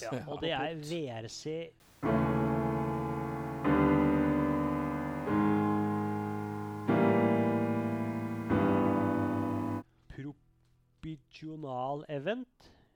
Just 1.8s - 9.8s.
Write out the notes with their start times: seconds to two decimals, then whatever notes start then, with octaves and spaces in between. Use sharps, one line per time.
2.03 D#2 C#3 E3 A3 C#4
3.64 D#2 D3 G3 B3 D4
5.26 G#2 D#3 G#3
6.88 A2 E3 G3 A#3
8.49 G#1 G2 E3 G3 B3